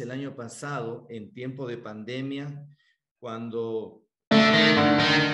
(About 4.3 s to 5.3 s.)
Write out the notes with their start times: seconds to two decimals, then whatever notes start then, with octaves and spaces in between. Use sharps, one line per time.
4.31 D3 A3
4.54 D#3
4.77 D3
5.00 D#3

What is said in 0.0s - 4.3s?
el año pasado en tiempo de pandemia, cuando